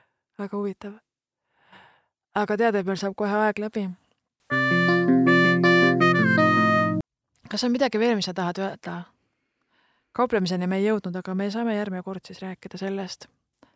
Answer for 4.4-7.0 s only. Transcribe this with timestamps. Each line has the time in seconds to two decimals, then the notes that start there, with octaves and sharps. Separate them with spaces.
4.51 C3 D5
4.71 F3
4.88 F4
5.08 C3
5.27 F3 D5
5.45 F3
5.63 F4 D5
5.82 C3
6.00 F3 D#5
6.14 D5
6.19 A2
6.25 C5
6.38 D#4 D#5
6.57 A2
6.76 A2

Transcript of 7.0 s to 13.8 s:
Kas on midagi veel, mis sa tahad öelda? kauplemiseni me ei jõudnud, aga me saame järgmine kord siis rääkida sellest.